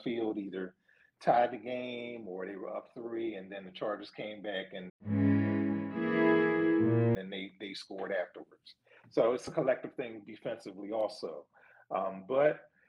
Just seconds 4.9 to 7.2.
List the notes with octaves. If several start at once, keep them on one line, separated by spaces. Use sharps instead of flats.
G#2 E3 G#3 C#4
E3 A#3 E4 G#4
A#2